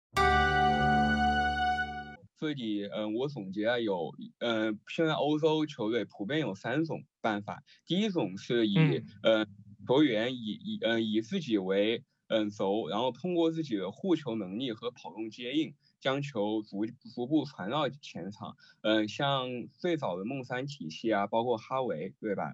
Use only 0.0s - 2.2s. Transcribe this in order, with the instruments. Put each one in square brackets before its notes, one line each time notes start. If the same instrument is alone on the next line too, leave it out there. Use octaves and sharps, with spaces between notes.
[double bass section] D2 [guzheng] G4 [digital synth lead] F#5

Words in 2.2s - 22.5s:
这里，嗯，我总结了有，嗯，现在欧洲球队普遍有三种办法，第一种是以，嗯，球员以以，嗯，以自己为，嗯，轴，然后通过自己的护球能力和跑动接应。将球逐逐步传到前场，嗯，像最早的梦三体系啊，包括哈维，对吧？